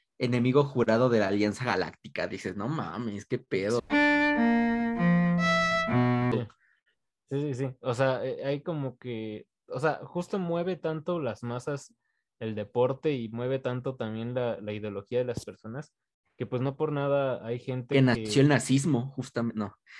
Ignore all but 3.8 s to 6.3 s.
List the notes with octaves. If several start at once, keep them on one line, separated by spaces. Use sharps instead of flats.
D4
A#3
F3
E5
B2